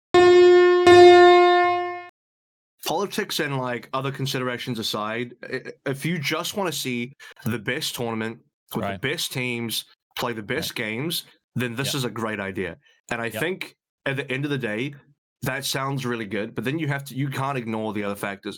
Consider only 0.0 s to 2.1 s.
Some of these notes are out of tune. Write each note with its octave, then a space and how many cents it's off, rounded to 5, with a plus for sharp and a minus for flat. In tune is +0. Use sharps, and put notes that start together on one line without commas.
F4 +35
F4 +25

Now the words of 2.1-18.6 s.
politics and like other considerations aside, if you just want to see the best tournament with Right. the best teams play the best games, then this Yeah. is a great idea. And I Yeah. think at the end of the day, that sounds really good. But then you have to, you can't ignore the other factors.